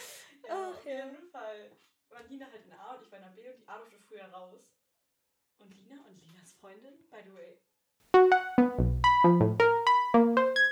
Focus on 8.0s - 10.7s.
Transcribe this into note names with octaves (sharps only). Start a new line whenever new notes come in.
F#4
F#5
B3
B1
B5
F3
A2
A#4
B5
A#3
C5
G#6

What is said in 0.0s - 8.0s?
Ja, Ach, auf ja. jeden Fall war Lina halt in A und ich war in A B und die A durfte früher raus. Und Lina und Linas Freundin, by the way,